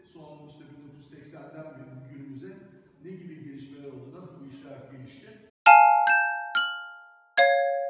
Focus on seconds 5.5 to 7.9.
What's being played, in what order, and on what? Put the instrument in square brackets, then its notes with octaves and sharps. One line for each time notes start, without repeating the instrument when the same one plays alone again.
[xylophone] F5 G#5 A5 F6
G6 E7
F6 F#7
C#5 F5 G#6